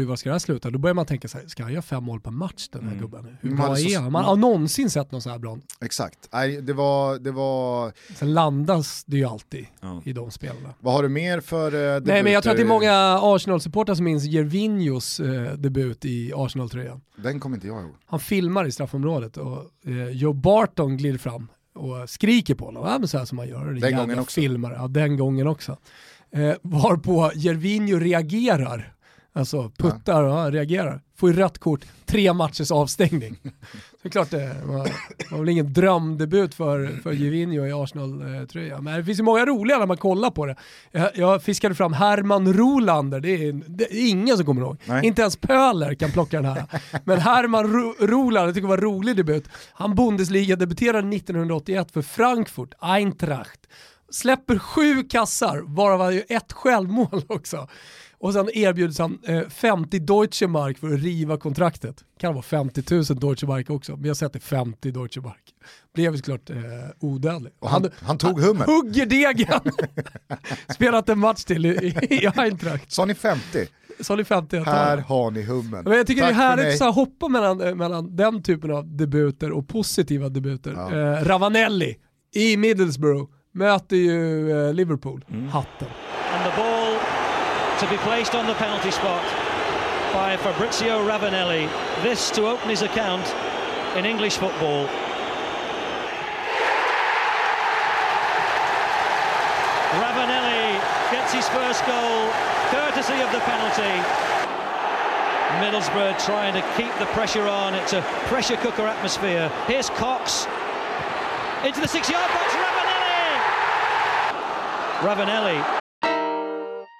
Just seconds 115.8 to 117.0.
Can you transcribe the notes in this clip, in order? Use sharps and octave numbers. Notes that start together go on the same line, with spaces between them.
G3 D#4 E4 A#4 E5 A#5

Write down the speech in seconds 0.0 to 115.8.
vad ska det här sluta? Då börjar man tänka så här, ska han göra fem mål per match den här mm. gubben? Hur bra är han? Man har någonsin sett någon så här bra. Exakt, nej, det var... Det var... Sen landas det ju alltid ja. i de spelarna. Vad har du mer för uh, debuter? Nej men jag tror att det är många Arsenal-supportrar som minns Gervinhos uh, debut i Arsenal-tröjan. Den kommer inte jag ihåg. Han filmar i straffområdet och uh, Joe Barton glider fram och skriker på honom, ja, men så här som man gör. Den gången också. Filmare. Ja, den gången också. Eh, varpå Jervinho reagerar, alltså puttar och reagerar. Får ju rött kort, tre matchers avstängning. Så det är klart det var, var väl ingen drömdebut för, för Gervinho i Arsenal-tröja. Men det finns ju många roliga när man kollar på det. Jag, jag fiskade fram Herman Rolander, det är, det är ingen som kommer ihåg. Nej. Inte ens Pöler kan plocka den här. Men Herman Ro Rolander, jag tycker det var en rolig debut. Han Bundesliga-debuterade 1981 för Frankfurt, Eintracht. Släpper sju kassar, varav ju ett självmål också. Och sen erbjuds han eh, 50 Deutsche Mark för att riva kontraktet. Kan vara 50 000 Deutsche Mark också, men jag sätter 50 Deutsche Mark. Blev såklart eh, odödlig. Och han, han, han tog hummen. Hugger degen! Spelat en match till i, i Eintracht. Sa ni 50? Sa ni 50? Här har ni hummen. Men jag tycker Tack det är härligt att hoppa mellan, eh, mellan den typen av debuter och positiva debuter. Ja. Eh, Ravanelli i Middlesbrough möter ju eh, Liverpool. Mm. Hatten. To be placed on the penalty spot by Fabrizio Ravanelli. This to open his account in English football. Ravanelli gets his first goal courtesy of the penalty. Middlesbrough trying to keep the pressure on. It's a pressure cooker atmosphere. Here's Cox into the six-yard box. Ravanelli. Ravanelli.